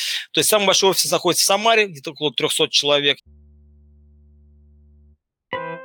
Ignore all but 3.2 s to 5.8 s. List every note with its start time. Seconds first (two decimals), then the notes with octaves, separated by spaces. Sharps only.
3.26 D2
5.53 E3 B4 C5 B5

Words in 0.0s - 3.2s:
То есть самый большой офис находится в Самаре, где-то около 300 человек.